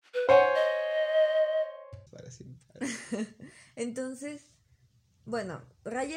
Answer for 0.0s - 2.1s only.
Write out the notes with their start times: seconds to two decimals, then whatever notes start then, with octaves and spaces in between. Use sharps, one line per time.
0.14 B4
0.29 C5 C#5 F#5 G#5
0.55 D#5